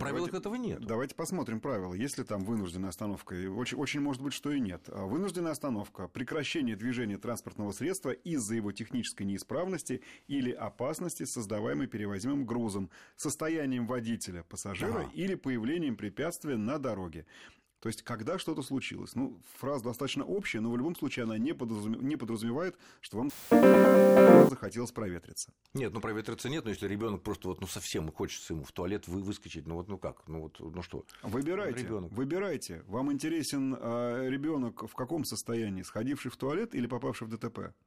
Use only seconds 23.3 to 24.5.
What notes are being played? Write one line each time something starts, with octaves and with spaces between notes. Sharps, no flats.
A#3 D4
G3 C4
G3 C4
G3 C4
G3 C4
G3 C4
F3 A#3
D3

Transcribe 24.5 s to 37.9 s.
захотелось проветриться. Нет, ну проветриться нет, но если ребенок просто вот, ну, совсем хочется ему в туалет вы, выскочить, ну вот, ну как, ну вот, ну что? Выбирайте, ребенок. выбирайте. Вам интересен а, ребенок в каком состоянии, сходивший в туалет или попавший в ДТП?